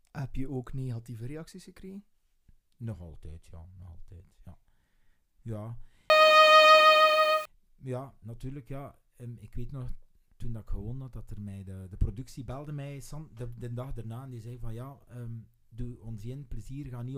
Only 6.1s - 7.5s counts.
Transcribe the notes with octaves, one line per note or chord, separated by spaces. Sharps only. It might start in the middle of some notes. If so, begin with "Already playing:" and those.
Already playing: D#5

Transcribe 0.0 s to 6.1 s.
Heb je ook negatieve reacties gekregen? Nog altijd, ja, nog altijd, ja. Ja,